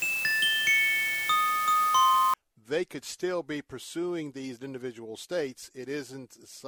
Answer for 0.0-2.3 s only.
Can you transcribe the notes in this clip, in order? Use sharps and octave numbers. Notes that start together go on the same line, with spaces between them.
E7
A6
G7
C#7
D#6
D#6
C6